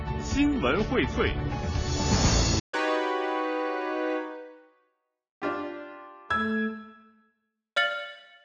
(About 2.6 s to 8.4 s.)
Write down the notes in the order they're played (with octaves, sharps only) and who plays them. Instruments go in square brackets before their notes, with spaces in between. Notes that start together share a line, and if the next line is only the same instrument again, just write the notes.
[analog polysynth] D#4 F#4 G4 B4 C#5
[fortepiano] D4 F4 G4
[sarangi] A3 [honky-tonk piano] E6 G#6
[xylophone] D5 F5 F6 A6 C#7 F#7